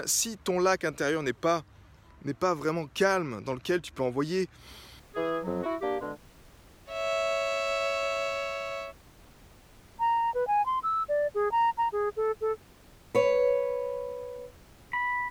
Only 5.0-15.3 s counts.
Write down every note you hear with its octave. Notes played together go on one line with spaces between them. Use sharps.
E3 G#4
F2 F#3
E4 F#4
A#3 D4 G4
B2 D3 G#3
C#5 E5
A#5
B4
G#5
C6
E6
D5
G#4
A#5
A#5
G#4
A4
A4
B4 C#5
B5